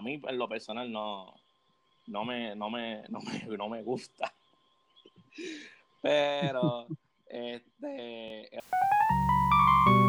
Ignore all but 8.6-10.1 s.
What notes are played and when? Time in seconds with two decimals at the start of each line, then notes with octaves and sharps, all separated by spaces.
8.73 F#5
8.82 G5
8.92 G#5
9.00 A5
9.09 C#2 C#3 F#3 A#5
9.29 B5
9.52 D6
9.59 C#6
9.67 C6
9.86 B2 G3 C#6